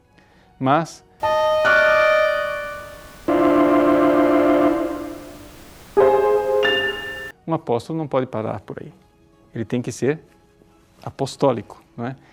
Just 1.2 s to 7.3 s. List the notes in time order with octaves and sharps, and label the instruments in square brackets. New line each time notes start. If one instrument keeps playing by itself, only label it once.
[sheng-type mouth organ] D#5 [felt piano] A5
[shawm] D5 [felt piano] C#6 F6 F#6
[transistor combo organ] D4 E4 F4 C5
[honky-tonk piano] G#4 C5
A6 F7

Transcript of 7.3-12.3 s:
um apóstolo não pode parar por aí. Ele tem que ser apostólico, não é?